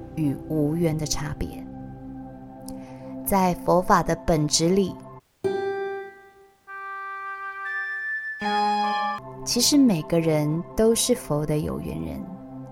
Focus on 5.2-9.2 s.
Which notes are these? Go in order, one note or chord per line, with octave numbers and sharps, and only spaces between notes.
G4
G4
A6
G#3 G#5
D5 C6